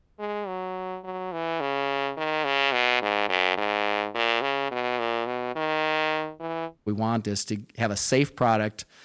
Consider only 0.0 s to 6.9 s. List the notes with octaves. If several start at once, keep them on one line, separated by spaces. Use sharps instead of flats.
G#3
F#3
F#3
E3
C#3
D#3
C#3
B2
G#2
F#2
G#2
A#2
C#3
B2
A#2
B2
D#3
E3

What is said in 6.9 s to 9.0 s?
we want is to have a safe product